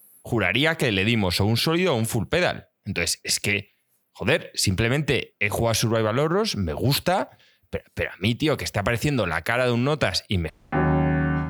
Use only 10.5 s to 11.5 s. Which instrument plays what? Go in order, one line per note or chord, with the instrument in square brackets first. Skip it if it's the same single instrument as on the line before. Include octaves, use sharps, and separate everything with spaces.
[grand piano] D#2 C#3 F#3